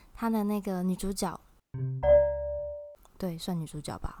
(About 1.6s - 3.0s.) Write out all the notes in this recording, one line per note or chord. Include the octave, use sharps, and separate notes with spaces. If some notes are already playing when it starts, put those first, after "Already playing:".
C3
C#2 D5 F#5 A#5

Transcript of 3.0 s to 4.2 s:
对，算女主角吧。